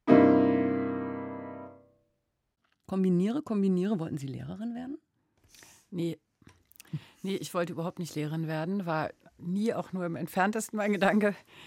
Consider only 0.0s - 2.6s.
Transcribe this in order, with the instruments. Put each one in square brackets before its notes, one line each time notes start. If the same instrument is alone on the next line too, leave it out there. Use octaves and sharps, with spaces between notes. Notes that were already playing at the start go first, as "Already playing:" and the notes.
[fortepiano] G2 C3 A#3 D#4 E4